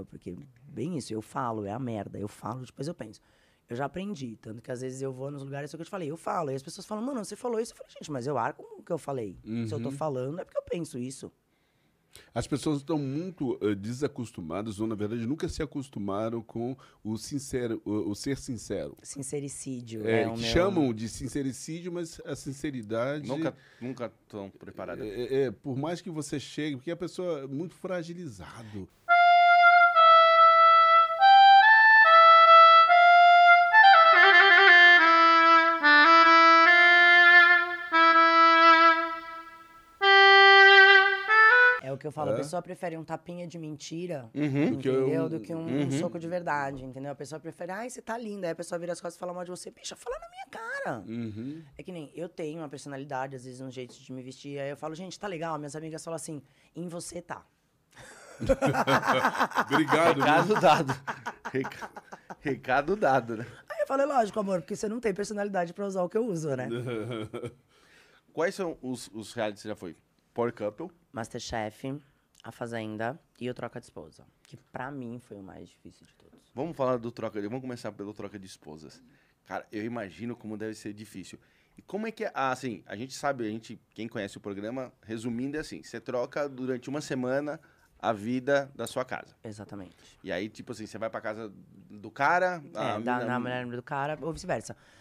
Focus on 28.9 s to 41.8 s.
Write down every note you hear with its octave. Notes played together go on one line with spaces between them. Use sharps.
F5
E5
E5
G5
A5
E5
E5
F5
A5
G5
E5
E5
F4
G4
F4
G4
F4
G4
F4
E4
D4
E4
E4
F4
E4
E4
G4
A4
B4